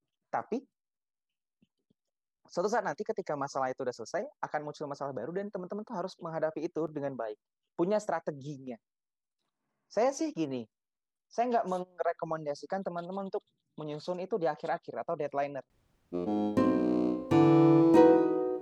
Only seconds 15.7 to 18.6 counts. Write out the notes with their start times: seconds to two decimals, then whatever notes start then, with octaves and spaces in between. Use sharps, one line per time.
16.13 F2
16.26 G#2
16.57 B1 C4
17.31 D3 E3
17.94 D#4 F#4 B4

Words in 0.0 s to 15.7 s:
Tapi suatu saat nanti ketika masalah itu udah selesai akan muncul masalah baru dan teman-teman tuh harus menghadapi itu dengan baik. Punya strateginya. Saya sih gini saya nggak merekomendasikan teman-teman untuk menyusun itu di akhir-akhir atau deadlineer.